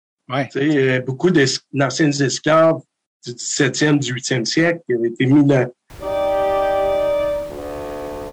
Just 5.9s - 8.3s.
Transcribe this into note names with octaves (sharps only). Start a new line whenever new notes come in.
D#4 G4 D5
D2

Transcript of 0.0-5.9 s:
Ouais. Euh, beaucoup d'es- d'anciennes esclaves du 17e, du 8e siècle qui avaient été mis dans,